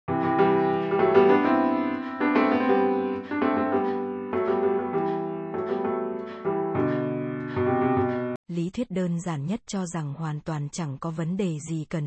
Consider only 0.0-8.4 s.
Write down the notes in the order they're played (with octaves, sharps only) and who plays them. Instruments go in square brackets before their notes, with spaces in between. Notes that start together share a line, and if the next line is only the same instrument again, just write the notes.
[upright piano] C3 E3
C3 E3
E3 G3
G3
F#3 A3
G3 B3
B3 D4
C4 E4
B3 D4
A3 C4
B3
C4
G3 B3
D4
A3 C4
A3 C4
G3 B3
F#3 A3
G3 B3
G3 B3
G3 B3
E3 G3
F#3 A3
G3 B3
F#3 A3
E3 G3
B2 D3
B2
C3
C3
B2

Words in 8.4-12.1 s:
lý thuyết đơn giản nhất cho rằng hoàn toàn chẳng có vấn đề gì cần